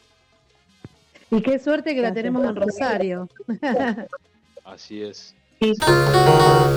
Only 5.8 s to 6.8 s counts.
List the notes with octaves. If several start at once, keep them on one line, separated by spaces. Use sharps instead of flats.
D#4
C#2 F4
C#2
F#4
D#3
F#4
C#2